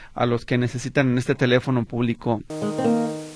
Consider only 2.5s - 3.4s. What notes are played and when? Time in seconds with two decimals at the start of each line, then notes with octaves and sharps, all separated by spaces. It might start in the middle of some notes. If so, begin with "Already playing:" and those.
Already playing: D#3
2.62 G#3
2.78 C4
2.84 A#3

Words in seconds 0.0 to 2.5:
a los que necesitan en este teléfono público.